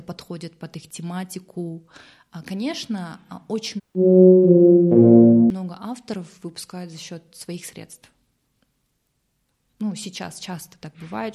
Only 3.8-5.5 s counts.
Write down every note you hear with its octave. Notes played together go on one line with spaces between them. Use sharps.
F#3
F3
A#2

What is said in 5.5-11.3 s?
много авторов выпускают за счет своих средств ну, сейчас часто так бывает,